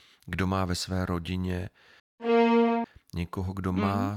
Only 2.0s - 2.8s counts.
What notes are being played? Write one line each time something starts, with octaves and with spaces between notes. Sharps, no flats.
A#3